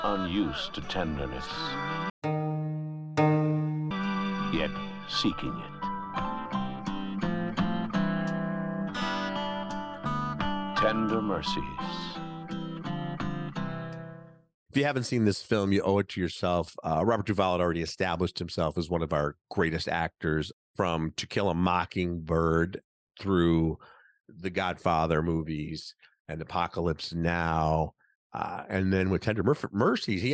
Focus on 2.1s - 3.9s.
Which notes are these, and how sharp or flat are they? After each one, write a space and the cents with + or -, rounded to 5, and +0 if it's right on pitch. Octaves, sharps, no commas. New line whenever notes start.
D#3 -15
D#3 -25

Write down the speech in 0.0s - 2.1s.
unused to tenderness,